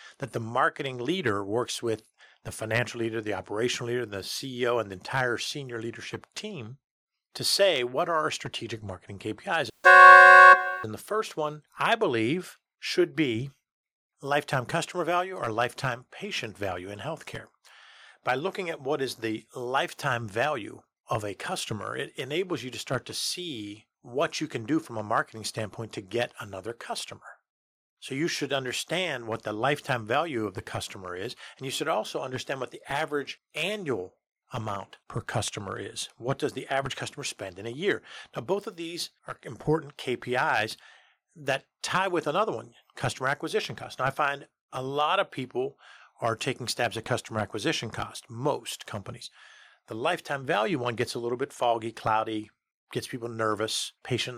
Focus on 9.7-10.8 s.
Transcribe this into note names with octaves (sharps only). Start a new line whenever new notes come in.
F#4 C5 C#5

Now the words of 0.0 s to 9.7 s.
that the marketing leader works with the financial leader, the operational leader, the CEO, and the entire senior leadership team to say what are our strategic marketing KPIs.